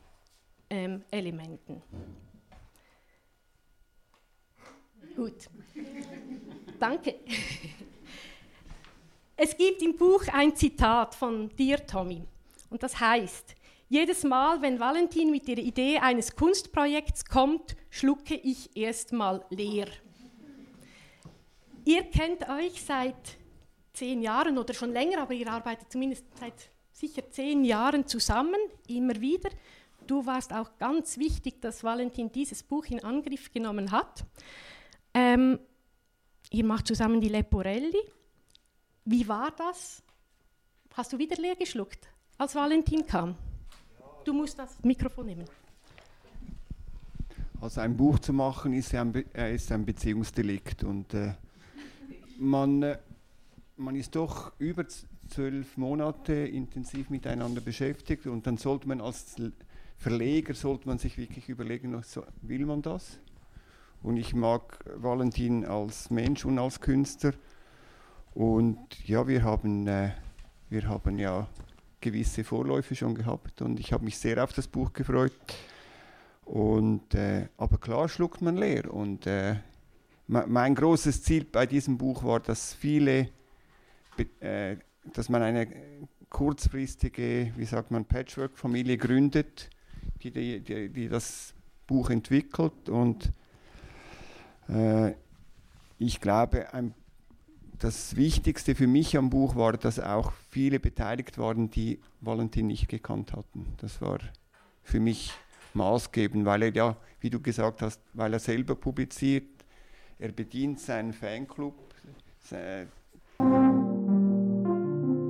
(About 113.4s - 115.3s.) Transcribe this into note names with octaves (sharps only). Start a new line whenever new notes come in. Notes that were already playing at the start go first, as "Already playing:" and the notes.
Already playing: A#2 G3 C4
A#2
A#2
A#2
G3
A#2
A#2
F4
D3
C4